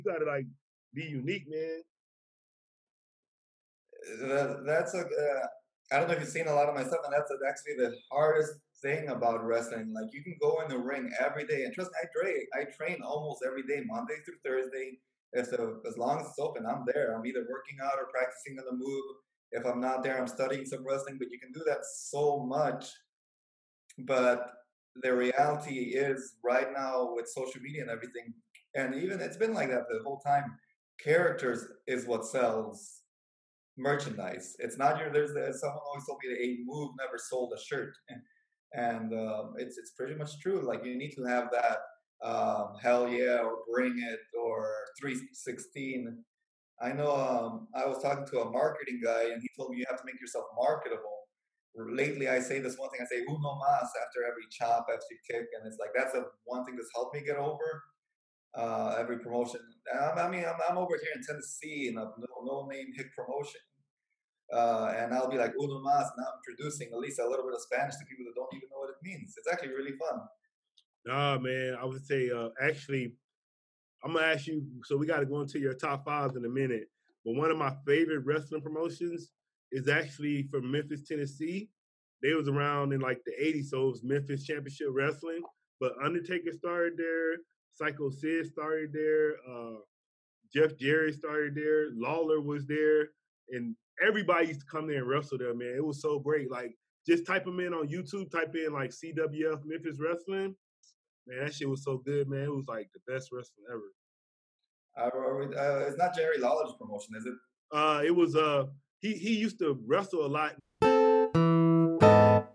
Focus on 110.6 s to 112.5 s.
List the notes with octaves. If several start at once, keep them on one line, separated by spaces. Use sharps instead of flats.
C4 A4
E3
E2 G#2 B3 A4 D#5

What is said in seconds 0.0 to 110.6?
gotta like be unique, man that's a. Uh, I don't know if you've seen a lot of my stuff, and that's actually the hardest thing about wrestling. Like you can go in the ring every day, and trust me, I train. I train almost every day, Monday through Thursday. So as long as it's open, I'm there. I'm either working out or practicing on the move. If I'm not there, I'm studying some wrestling. But you can do that so much. But the reality is, right now with social media and everything, and even it's been like that the whole time. Characters is what sells merchandise. It's not your. There's uh, someone always told me that a move never sold a shirt, and, uh, it's it's pretty much true. Like you need to have that um, hell yeah or bring it or 316 I know um, I was talking to a marketing guy, and he told me you have to make yourself marketable. Lately, I say this one thing. I say "uno más" after every chop, after kick, and it's like that's the one thing that's helped me get over uh, every promotion. I mean, I'm, I'm, over here in Tennessee in a no, no name hit promotion, uh, and I'll be like "uno más," and I'm introducing at least a little bit of Spanish to people that don't even know what it means. It's actually really fun. Nah, man, I would say uh, actually I'm gonna ask you. So we got to go into your top fives in a minute. But one of my favorite wrestling promotions is actually from Memphis, Tennessee. They was around in like the '80s, so it was Memphis Championship Wrestling. But Undertaker started there. Psycho Sid started there. Uh, Jeff Jarrett started there. Lawler was there, and everybody used to come there and wrestle there. Man, it was so great. Like just type them in on YouTube. Type in like CWF Memphis Wrestling Man, that shit was so good, man. It was like the best wrestling ever. Uh, uh, it's not Jerry Lawler's promotion, is it? Uh, it was uh he he used to wrestle a lot.